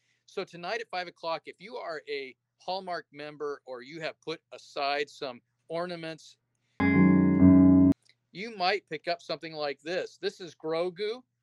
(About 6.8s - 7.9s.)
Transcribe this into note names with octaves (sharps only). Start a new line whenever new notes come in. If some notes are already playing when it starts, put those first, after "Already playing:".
Already playing: F#2 G#3
D#3 F#3
F#2